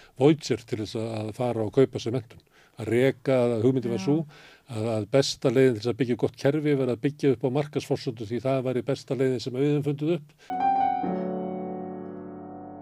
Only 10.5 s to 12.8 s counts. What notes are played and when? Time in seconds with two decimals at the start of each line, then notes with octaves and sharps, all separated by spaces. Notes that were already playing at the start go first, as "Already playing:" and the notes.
Already playing: F#2 F#3 C4 F#5
10.60 G5
10.76 G5
10.80 F#5
11.02 G1 G2 F#3 A3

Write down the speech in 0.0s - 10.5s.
voitsir til þess að fara og kaupa sér mentun. Að reka, að hugmyndi var svo að, að besta leiðin til að byggja gott kerfi verið að byggja upp á markasforsöndu því það væri besta leiðin sem höfum fundið upp